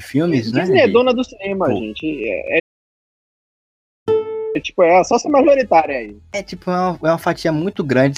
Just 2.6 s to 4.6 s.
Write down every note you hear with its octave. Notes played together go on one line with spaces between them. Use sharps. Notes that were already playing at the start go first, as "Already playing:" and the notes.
A4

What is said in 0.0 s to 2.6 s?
filmes, né? Disney é dona do cinema, Pô. gente. É,